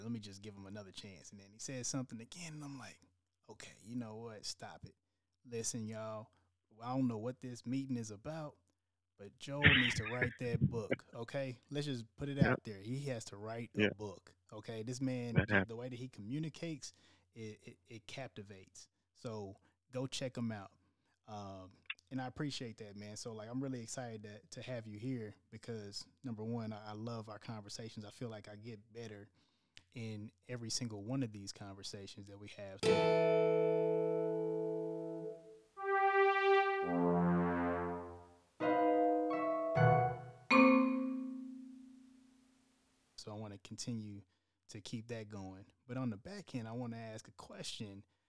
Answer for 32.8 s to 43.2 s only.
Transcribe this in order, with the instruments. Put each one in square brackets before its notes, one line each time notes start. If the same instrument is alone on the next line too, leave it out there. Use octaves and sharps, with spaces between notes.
[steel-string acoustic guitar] E3 A4
[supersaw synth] G4
F2
[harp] D#4 B4 C5 D#5 F5
E5 C#6
D#1 B2 F#5
[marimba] A#3 C4 C5 C#6 D6